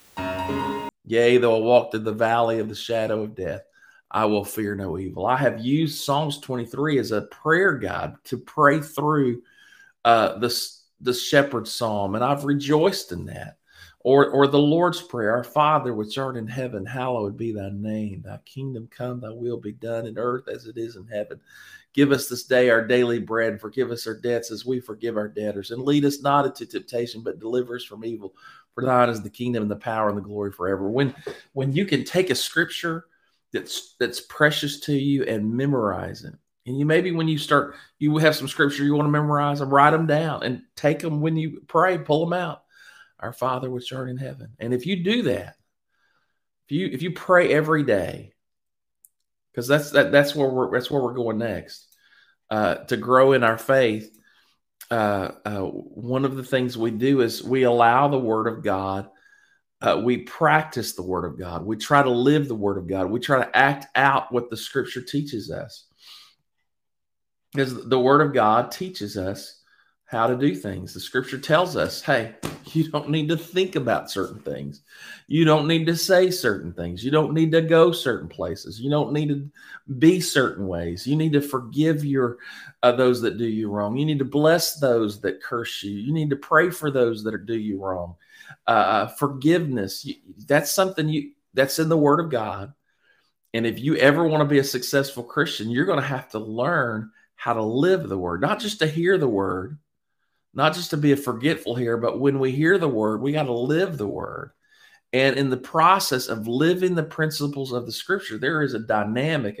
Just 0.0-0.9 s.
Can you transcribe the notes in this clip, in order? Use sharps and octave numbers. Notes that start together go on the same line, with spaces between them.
F#2 A#5
A#5
C#3 G#3
A#5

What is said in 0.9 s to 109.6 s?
Yea, though I walk through the valley of the shadow of death, I will fear no evil. I have used Psalms 23 as a prayer guide to pray through uh, the the shepherd psalm, and I've rejoiced in that or or the Lord's prayer, our Father which art in heaven, hallowed be thy name. Thy kingdom come, thy will be done in earth as it is in heaven. Give us this day our daily bread, forgive us our debts as we forgive our debtors, and lead us not into temptation, but deliver us from evil. For thine is the kingdom and the power and the glory forever. When when you can take a scripture that's that's precious to you and memorize it. And you maybe when you start, you have some scripture you want to memorize them, write them down and take them when you pray, pull them out our Father which art in heaven. And if you do that, if you if you pray every day, because that's that that's where we're that's where we're going next. Uh, to grow in our faith, uh, uh, one of the things we do is we allow the Word of God. Uh, we practice the Word of God. We try to live the Word of God. We try to act out what the Scripture teaches us. Because the Word of God teaches us how to do things. The Scripture tells us, hey, You don't need to think about certain things. You don't need to say certain things. You don't need to go certain places. You don't need to be certain ways. You need to forgive your uh, those that do you wrong. You need to bless those that curse you. You need to pray for those that do you wrong. Uh, uh, forgiveness. You, that's something you that's in the Word of God. And if you ever want to be a successful Christian, you're going to have to learn how to live the Word, not just to hear the Word not just to be a forgetful here, but when we hear the word, we got to live the word. And in the process of living the principles of the scripture, there is a dynamic,